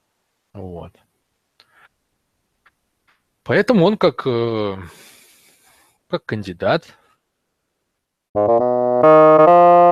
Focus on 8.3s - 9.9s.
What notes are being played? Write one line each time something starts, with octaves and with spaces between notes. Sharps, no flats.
G#2
A#2
B2
D#3
D#3
F3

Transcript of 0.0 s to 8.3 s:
Вот. Поэтому он как, э, как кандидат